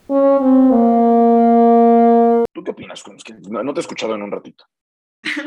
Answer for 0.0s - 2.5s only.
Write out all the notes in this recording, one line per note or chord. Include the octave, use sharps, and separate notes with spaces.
C#4
C4
A#3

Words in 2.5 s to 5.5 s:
¿Tú qué opinas, Cons? no, te he escuchado en un ratito.